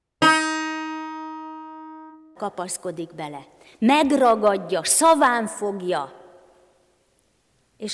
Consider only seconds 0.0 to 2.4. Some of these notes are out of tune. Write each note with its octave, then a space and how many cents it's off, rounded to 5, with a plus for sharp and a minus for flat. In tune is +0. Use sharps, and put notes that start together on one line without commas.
D#4 +20